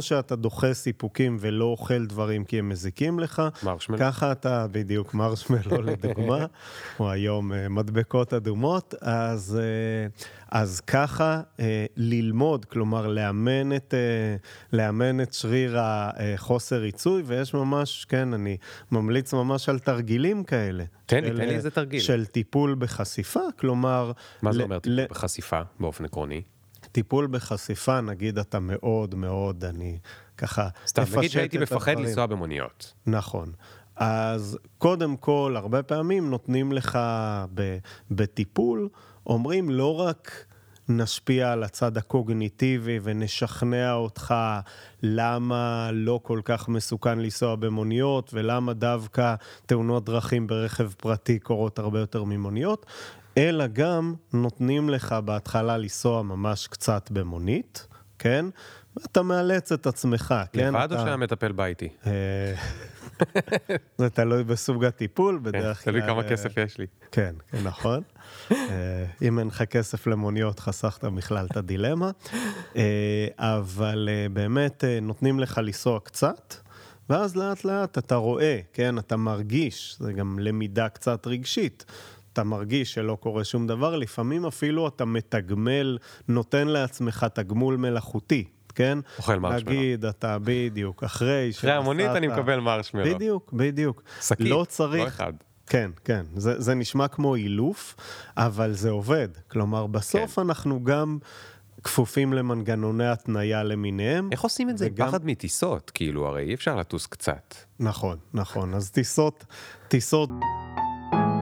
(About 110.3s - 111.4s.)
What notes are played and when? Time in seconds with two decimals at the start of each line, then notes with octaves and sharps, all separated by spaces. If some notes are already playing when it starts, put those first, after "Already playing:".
Already playing: E2 B2
110.42 A#5
110.77 A5
111.12 A2 E3 G#3 G#5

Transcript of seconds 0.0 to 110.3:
שאתה דוחה סיפוקים ולא אוכל דברים כי הם מזיקים לך, מרשמלו. ככה אתה, בדיוק, מרשמלו לדוגמה, או היום uh, מדבקות אדומות, אז, uh, אז ככה uh, ללמוד, כלומר לאמן את, לאמן את שריר החוסר ריצוי, ויש ממש, כן, אני ממליץ ממש על תרגילים כאלה. תן לי, תן לי איזה תרגיל. של טיפול בחשיפה, כלומר... מה זה אומר טיפול בחשיפה באופן עקרוני? טיפול בחשיפה, נגיד אתה מאוד מאוד, אני ככה סתם, נגיד שהייתי מפחד לנסוע במוניות. נכון. אז קודם כל, הרבה פעמים נותנים לך בטיפול, אומרים לא רק נשפיע על הצד הקוגניטיבי ונשכנע אותך למה לא כל כך מסוכן לנסוע במוניות ולמה דווקא תאונות דרכים ברכב פרטי קורות הרבה יותר ממוניות, אלא גם נותנים לך בהתחלה לנסוע ממש קצת במונית, כן? ואתה מאלץ את עצמך, כן? לבד או שהמטפל בא איתי? אה, זה תלוי בסוג הטיפול, כן, בדרך כלל... תלוי כמה כסף יש לי. כן, כן, נכון. אה, אם אין לך כסף למוניות, חסכת בכלל את הדילמה. אה, אבל באמת נותנים לך לנסוע קצת. ואז לאט לאט אתה רואה, כן, אתה מרגיש, זה גם למידה קצת רגשית. אתה מרגיש שלא קורה שום דבר, לפעמים אפילו אתה מתגמל, נותן לעצמך תגמול מלאכותי, כן? אוכל מרשמלו. נגיד, אתה בדיוק, אחרי אחרי המונית אני מקבל מרשמלו. בדיוק, בדיוק. שקית, לא צריך... לא אחד. כן, כן, זה, זה נשמע כמו אילוף, אבל זה עובד. כלומר, בסוף כן. אנחנו גם... כפופים למנגנוני התניה למיניהם. איך עושים את זה? וגם... פחד מטיסות, כאילו, הרי אי אפשר לטוס קצת. נכון, נכון. אז טיסות, טיסות